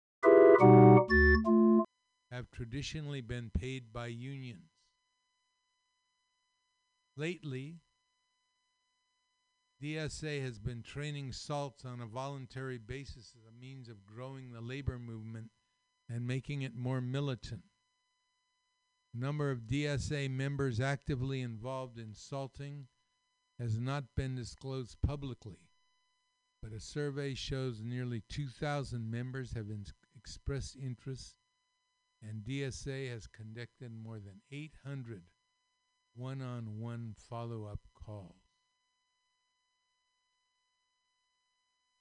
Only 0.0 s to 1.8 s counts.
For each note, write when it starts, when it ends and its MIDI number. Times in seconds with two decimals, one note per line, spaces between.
0.24 0.55 64
0.24 0.55 65
0.24 0.55 67
0.24 0.55 68
0.24 0.55 71
0.24 0.55 76
0.61 0.96 47
0.61 0.96 55
0.61 0.96 63
0.61 0.96 66
0.61 0.96 67
0.61 0.96 78
1.10 1.34 38
1.10 1.34 66
1.10 1.34 93
1.46 1.79 57
1.46 1.79 65